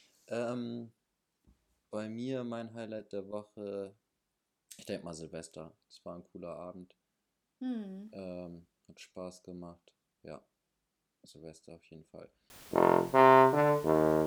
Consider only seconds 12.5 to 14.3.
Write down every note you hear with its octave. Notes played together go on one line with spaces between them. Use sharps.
F1
C3
D3
D#2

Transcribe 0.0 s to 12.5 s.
Ähm, bei mir mein Highlight der Woche, ich denke mal Silvester. Es war ein cooler Abend. Hm. Ähm, hat Spaß gemacht. Ja, Silvester auf jeden Fall.